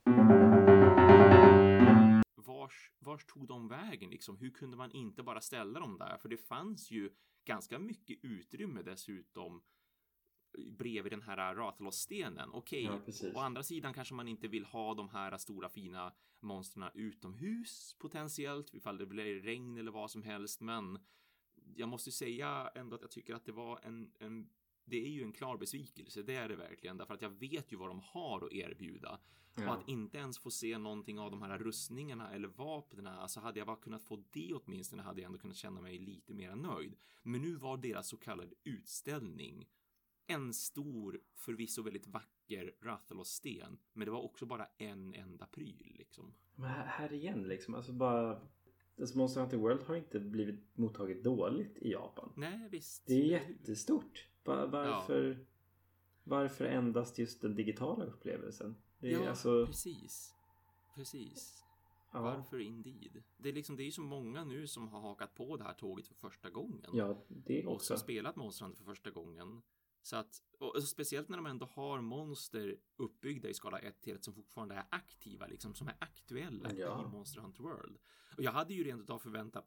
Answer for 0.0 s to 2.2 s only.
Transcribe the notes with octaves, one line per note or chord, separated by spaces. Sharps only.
B2
A2
G2
A2
G2
G2
F#2
F#2
G2
G2
F#2
G2
B2
A2